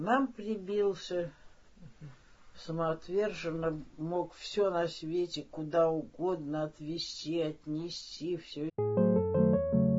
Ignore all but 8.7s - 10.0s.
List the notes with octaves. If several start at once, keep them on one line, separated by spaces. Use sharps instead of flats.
A2 G#4
F#3 A3 C5
F#2 A4
D#3 F#3 A3 C5
E2 C#5
C#3 F#3 A3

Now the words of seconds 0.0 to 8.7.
нам прибился. Угу самоотверженно мог все на свете куда угодно отвезти, отнести, все